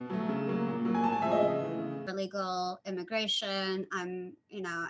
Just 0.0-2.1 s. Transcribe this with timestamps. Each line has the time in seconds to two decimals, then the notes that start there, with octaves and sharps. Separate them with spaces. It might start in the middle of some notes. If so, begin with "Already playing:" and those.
Already playing: B2
0.10 F#3 A3
0.29 C#3
0.47 F#3 A#3
0.66 A#2
0.85 F#3 A#3
0.94 G#5
1.04 A2 A5
1.12 G#5
1.22 F3 G#3 C4 E5
1.32 D#5
1.41 C#3
1.59 E3 A3
1.78 C#3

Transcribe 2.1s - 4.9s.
illegal immigration i'm you know